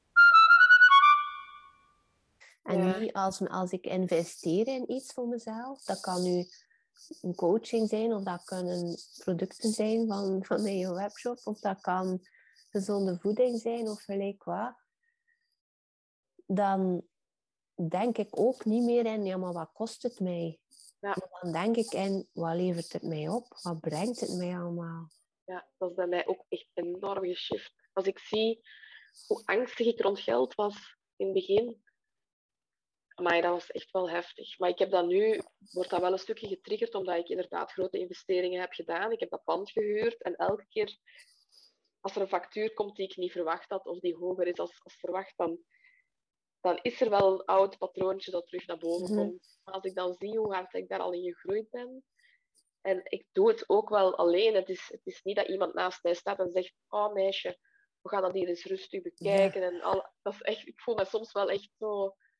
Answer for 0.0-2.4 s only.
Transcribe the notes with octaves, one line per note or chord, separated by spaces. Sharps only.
F6
E6
F6
F#6
F#6
F#6
C#6
D6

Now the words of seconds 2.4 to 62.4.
En niet als, als ik investeer in iets voor mezelf. Dat kan nu een coaching zijn, of dat kunnen producten zijn van, van mijn webshop, of dat kan gezonde voeding zijn, of gelijk wat. Dan denk ik ook niet meer in, ja, maar wat kost het mij? Ja. dan denk ik in, wat levert het mij op? Wat brengt het mij allemaal? Ja, dat is bij mij ook echt enorm geshift. Als ik zie hoe angstig ik rond geld was in het begin, maar dat was echt wel heftig. Maar ik heb dat nu, wordt dat wel een stukje getriggerd, omdat ik inderdaad grote investeringen heb gedaan. Ik heb dat pand gehuurd en elke keer als er een factuur komt die ik niet verwacht had, of die hoger is als, als verwacht, dan dan is er wel een oud patroontje dat terug naar boven mhm. komt. Maar als ik dan zie hoe hard ik daar al in gegroeid ben, en ik doe het ook wel alleen. Het is, het is niet dat iemand naast mij staat en zegt, oh meisje, we gaan dat hier eens rustig bekijken. En al, dat is echt, ik voel me soms wel echt zo,